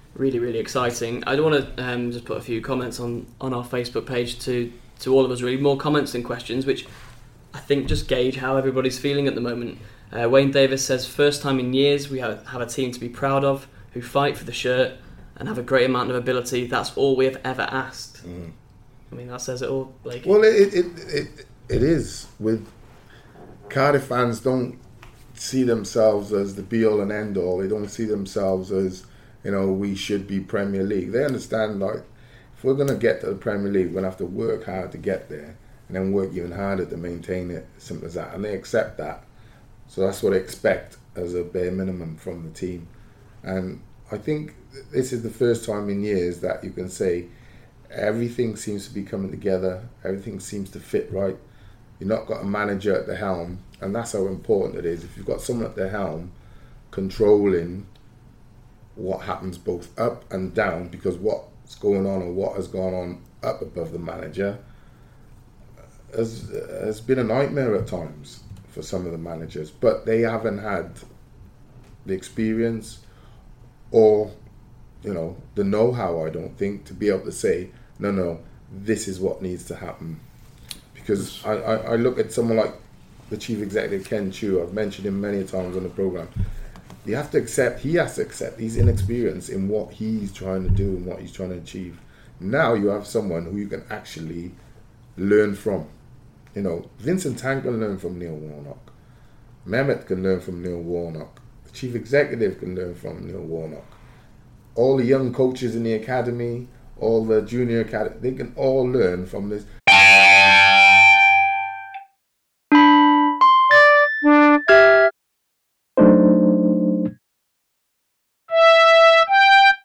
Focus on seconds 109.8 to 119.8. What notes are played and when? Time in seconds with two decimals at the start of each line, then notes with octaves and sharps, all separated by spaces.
109.88 G5 A5
112.72 D4 B5
113.41 C6
113.71 D5 A6
114.23 D4
114.68 G4 E5 F6 G#6
115.97 F#3 A3 D4 D#4 C5
118.51 E5
119.29 G5